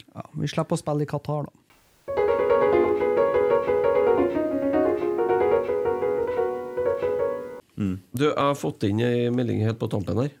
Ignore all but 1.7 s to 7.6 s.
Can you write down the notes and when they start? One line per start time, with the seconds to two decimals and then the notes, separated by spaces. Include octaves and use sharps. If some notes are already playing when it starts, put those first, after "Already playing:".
2.08 C#5
2.17 G#4 B4
2.28 A#4 C#5
2.39 G#4 B4
2.50 A#4 C#5
2.61 G#4 B4
2.73 F4 G#4
2.84 F4 G#4
3.00 G#4 B4
3.17 A#4 C#5
3.34 G#4 B4
3.50 A#4 C#5
3.67 G#4 B4
3.84 A#4 C#5
3.95 G#4 B4
4.07 F#4 A#4
4.17 C#4 F4
4.35 D#4
4.51 C#4
4.62 C#4
4.73 D#4 F#4
4.85 F4 G#4
5.01 F4 G#4
5.18 F#4 A#4
5.29 F#4 A#4
5.40 G#4 B4
5.51 A#4 C#5
5.68 G#4 B4
5.85 F#4 A#4
6.02 G#4 B4
6.18 A#4
6.27 B4
6.37 F#4 A#4
6.77 B4
6.85 A#4 C#5
7.02 G#4 B4
7.19 A#4 C#5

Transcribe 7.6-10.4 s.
mm. Du, jeg har fått inn ei melding helt på tampen her.